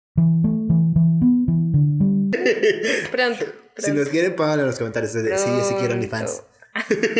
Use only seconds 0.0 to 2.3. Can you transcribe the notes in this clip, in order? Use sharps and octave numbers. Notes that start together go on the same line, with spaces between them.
E3
A3
E3
E3
B3
E3
D3
G3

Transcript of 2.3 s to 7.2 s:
Pronto. Si nos quieren, pónganlo en los comentarios. Sí, yo sí quiero OnlyFans.